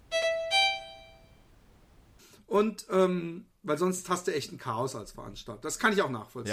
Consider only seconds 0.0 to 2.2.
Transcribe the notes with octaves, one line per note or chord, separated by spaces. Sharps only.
E5
G5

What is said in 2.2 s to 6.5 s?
Und, ähm, weil sonst hast du echt ein Chaos als Veranstalter. Das kann ich auch nachvollziehen.